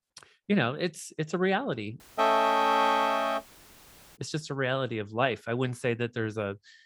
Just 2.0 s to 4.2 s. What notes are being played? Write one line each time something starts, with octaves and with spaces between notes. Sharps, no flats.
A3 C#4 A4 D#5 E5 G5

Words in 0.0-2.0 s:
You know, it's it's a reality.